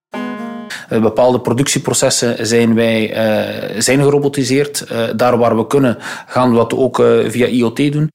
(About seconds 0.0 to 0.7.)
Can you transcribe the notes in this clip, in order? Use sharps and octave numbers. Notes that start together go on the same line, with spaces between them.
G#3 B3
A#3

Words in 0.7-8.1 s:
bepaalde productieprocessen zijn wij zijn gerobotiseerd. daar waar we kunnen gaan we dat ook via IoT doen.